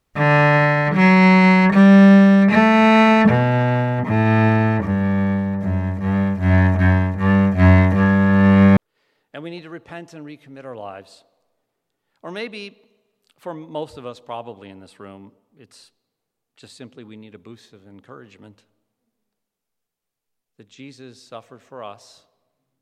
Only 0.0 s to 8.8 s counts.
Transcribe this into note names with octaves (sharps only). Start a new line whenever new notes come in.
D3
F#3
G3
A3
B2
A2
G2
F#2
G2
F#2
F#2
G2
F#2
G2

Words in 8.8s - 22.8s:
And we need to repent and recommit our lives. Or maybe for most of us, probably in this room, it's just simply we need a boost of encouragement that Jesus suffered for us